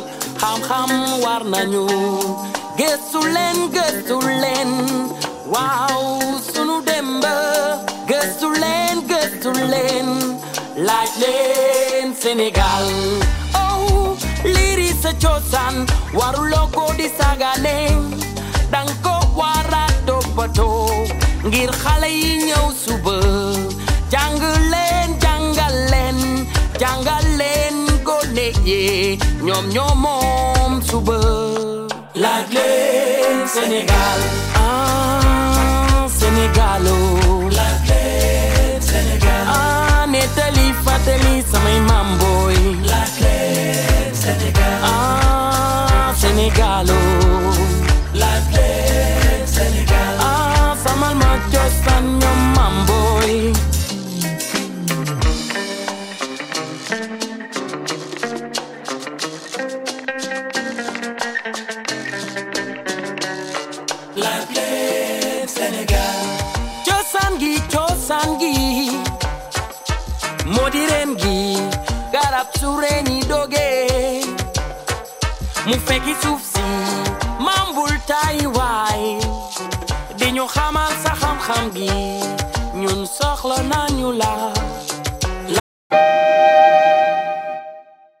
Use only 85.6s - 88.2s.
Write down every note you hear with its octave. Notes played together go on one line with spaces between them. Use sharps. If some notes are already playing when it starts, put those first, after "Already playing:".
D#5 G5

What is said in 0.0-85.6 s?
Ham ham warnanyu Gesulen gesulen. Wow sunu dembe. Gesulen gesulen. Lightland Senegal. Oh liri secosan Waru loko di sagane. Dang ko wara toppatoo ngir xale yi ñëw suba. Jàng leen jàngal leen jàngal leen gone yi ñoom ñoo moom suba. Laaj leen Sénégal ah Sénégalo laaj leen Sénégal ah nettali fàttali samay maam booy laaj leen Sénégal ah Sénégalo Senegal Ah, from Almaty, son, your mom boy. La plaine Senegal Chosangi, Chosangi Modirengi Garap sureni doge. Mufeki sufsi Mambul taiwai xam-xam gi ñun soxla la.